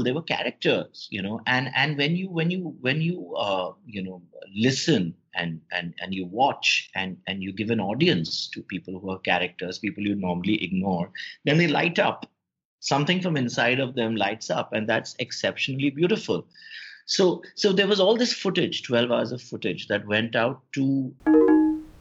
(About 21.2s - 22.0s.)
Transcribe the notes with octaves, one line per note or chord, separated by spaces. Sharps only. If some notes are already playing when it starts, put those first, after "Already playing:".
D#4
A#4
F#4
D#4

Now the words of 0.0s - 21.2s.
They were characters, you know, and and when you when you when you uh, you know listen and and and you watch and and you give an audience to people who are characters, people you normally ignore, then they light up something from inside of them lights up and that's exceptionally beautiful. So so there was all this footage 12 hours of footage that went out to